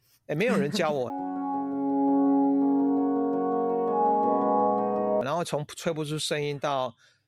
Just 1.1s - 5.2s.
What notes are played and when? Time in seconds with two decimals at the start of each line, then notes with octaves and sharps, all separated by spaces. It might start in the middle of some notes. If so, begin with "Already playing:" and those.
Already playing: C#4 F#4
1.18 F#3
1.36 C#4
1.54 C#3
1.72 C#3
1.89 C#3
2.07 F#3
2.25 C#4
2.43 C#4
2.61 A#3
2.79 F#3
2.97 F#3
3.16 A#3
3.33 F#3
3.52 A#3
3.70 F#4
3.87 G#3
4.06 C#4
4.23 B2
4.41 G#3
4.60 B2
4.78 D#4
4.96 D#4